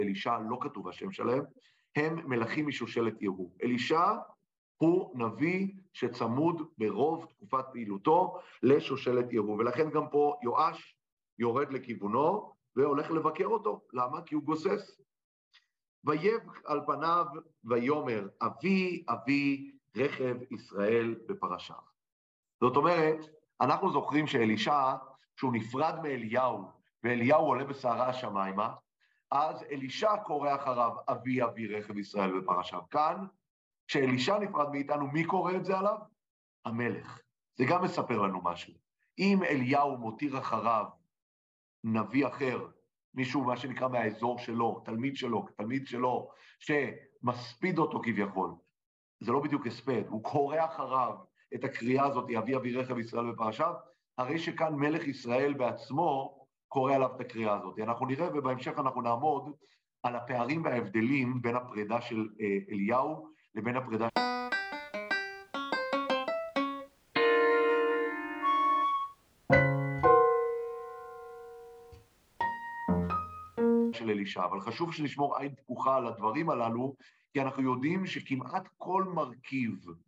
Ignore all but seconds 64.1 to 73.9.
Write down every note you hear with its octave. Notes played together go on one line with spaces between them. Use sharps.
B3
G4
D4
G#3
G4
C#4
C5
C#4
C4
E5
C#4
D4 D#4 F4 A#4
C#6
C#3 C5 C#5 F#6 B6
A#4 B4 F#5 C6
A#5
F2
D#6
A#3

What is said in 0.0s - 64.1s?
אלישע, לא כתוב השם שלהם, הם מלכים משושלת יהוא. אלישע הוא נביא שצמוד ברוב תקופת פעילותו לשושלת יהוא, ולכן גם פה יואש יורד לכיוונו והולך לבקר אותו. למה? כי הוא גוסס. ויב על פניו ויאמר, אבי אבי רכב ישראל בפרשיו. זאת אומרת, אנחנו זוכרים שאלישע, כשהוא נפרד מאליהו, ואליהו עולה בסערה השמיימה, אז אלישע קורא אחריו, אבי אבי רכב ישראל בפרשיו. כאן, כשאלישע נפרד מאיתנו, מי קורא את זה עליו? המלך. זה גם מספר לנו משהו. אם אליהו מותיר אחריו נביא אחר, מישהו, מה שנקרא, מהאזור שלו, תלמיד שלו, תלמיד שלו, שמספיד אותו כביכול, זה לא בדיוק הספד, הוא קורא אחריו את הקריאה הזאת, אבי אבי רכב ישראל בפרשיו, הרי שכאן מלך ישראל בעצמו קורא עליו את הקריאה הזאת. אנחנו נראה ובהמשך אנחנו נעמוד על הפערים וההבדלים בין הפרידה של אה, אליהו לבין הפרידה